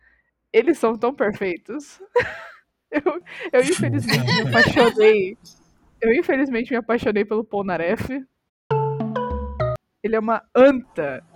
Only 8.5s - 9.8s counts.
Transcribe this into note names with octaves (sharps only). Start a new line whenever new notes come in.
C#3 A4 A5
A3
B4 B5
C#2
B2 D#5 D#6